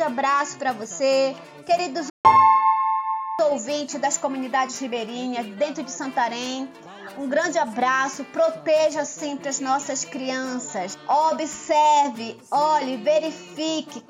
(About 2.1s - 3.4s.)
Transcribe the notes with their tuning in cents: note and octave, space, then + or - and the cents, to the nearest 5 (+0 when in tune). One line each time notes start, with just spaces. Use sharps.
A5 +0 C6 +35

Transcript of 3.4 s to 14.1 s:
ouvintes das comunidades ribeirinhas dentro de Santarém. Um grande abraço, proteja sempre as nossas crianças. Observe, olhe, verifique